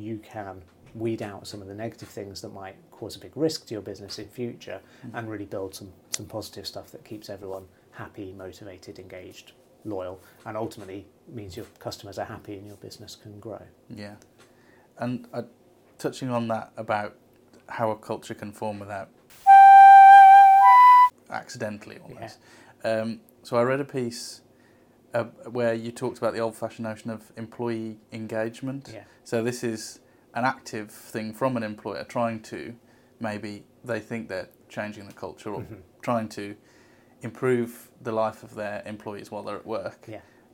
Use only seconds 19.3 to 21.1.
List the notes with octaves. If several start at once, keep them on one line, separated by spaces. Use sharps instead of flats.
G5
B5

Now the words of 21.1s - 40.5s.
accidentally almost. Yeah. Um, so I read a piece uh, where you talked about the old-fashioned notion of employee engagement. Yeah. So this is an active thing from an employer trying to maybe they think they're changing the culture or mm-hmm. trying to improve the life of their employees while they're at work. Yeah.